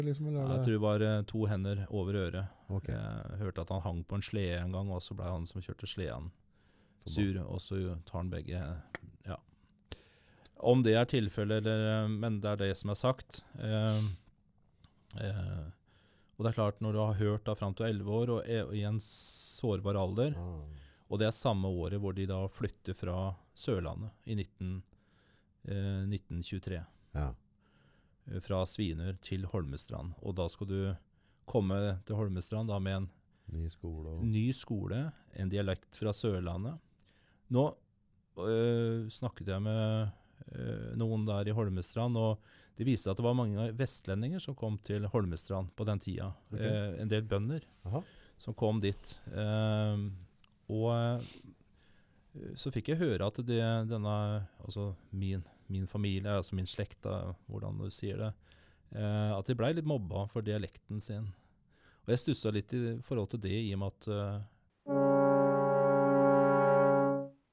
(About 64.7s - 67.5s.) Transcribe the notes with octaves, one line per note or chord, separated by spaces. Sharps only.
C#3 G3 C#4